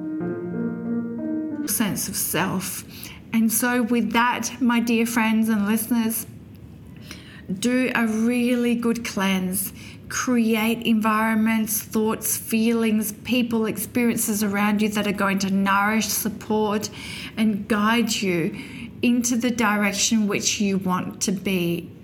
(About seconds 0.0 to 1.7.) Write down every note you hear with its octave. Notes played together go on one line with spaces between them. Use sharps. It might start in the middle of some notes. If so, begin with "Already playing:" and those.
Already playing: F3 D#4
F3
A#3
A#3
D#4
D4